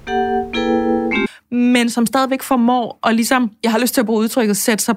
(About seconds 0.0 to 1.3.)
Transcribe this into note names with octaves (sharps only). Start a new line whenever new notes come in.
A#3 G4 A4 F#5
A#3 E4 G#4 A4 B4 G5
G#3 A3 C4 C#4 F4 G4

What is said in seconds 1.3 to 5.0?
men som stadigvæk formår at ligesom, jeg har lyst til at bruge udtrykket, sætte sig